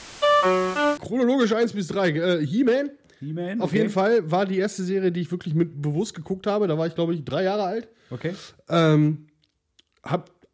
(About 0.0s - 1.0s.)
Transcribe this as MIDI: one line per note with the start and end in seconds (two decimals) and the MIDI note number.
0.23 0.39 74
0.43 0.70 54
0.76 0.90 62